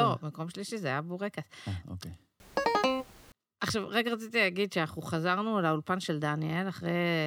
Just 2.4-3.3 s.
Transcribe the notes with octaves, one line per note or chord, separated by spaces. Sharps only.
C#5
A#4
G#4
C4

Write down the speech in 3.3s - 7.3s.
עכשיו, רגע רציתי להגיד שאנחנו חזרנו לאולפן של דניאל אחרי,